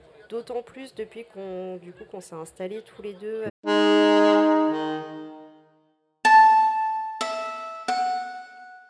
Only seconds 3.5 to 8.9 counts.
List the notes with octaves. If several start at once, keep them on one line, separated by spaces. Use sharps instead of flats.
G#3 D#4
D#3
A5
E5
F#5